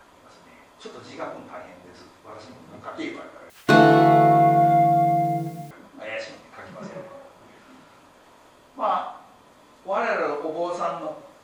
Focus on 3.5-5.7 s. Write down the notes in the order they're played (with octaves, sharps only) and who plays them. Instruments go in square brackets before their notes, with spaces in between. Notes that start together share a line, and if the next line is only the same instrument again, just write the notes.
[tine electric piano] D3 E3 [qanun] A3 F#4 [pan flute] F5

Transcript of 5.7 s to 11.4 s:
怪しいので書きません。まあ我々のお坊さんの